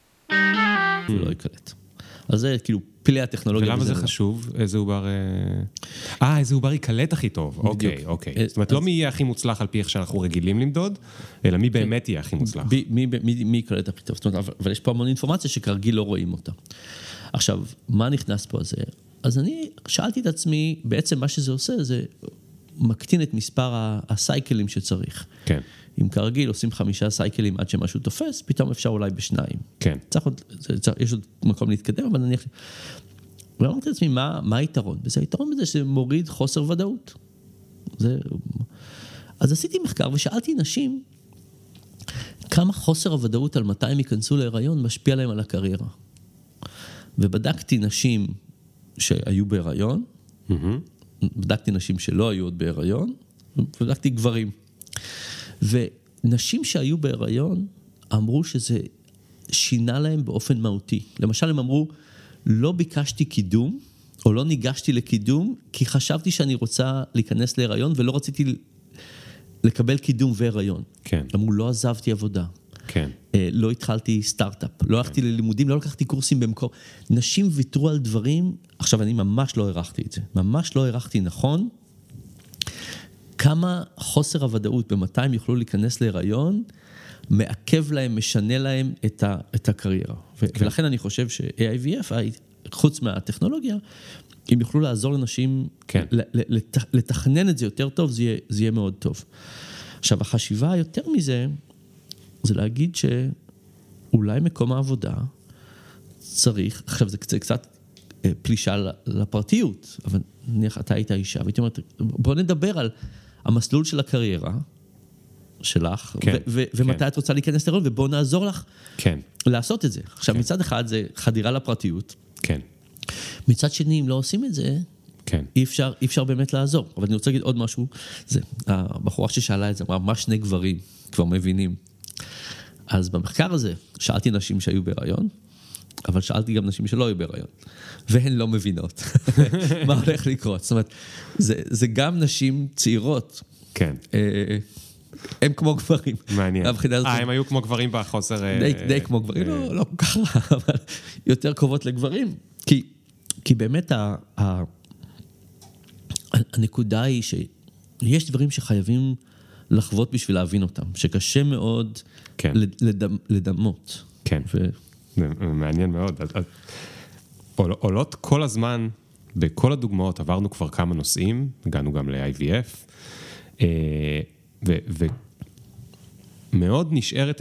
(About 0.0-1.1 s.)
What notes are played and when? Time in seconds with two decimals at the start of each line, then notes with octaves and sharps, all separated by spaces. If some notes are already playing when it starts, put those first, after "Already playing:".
0.31 G3 D#4
0.54 G#3 A4
0.66 G#4
0.75 F3 G4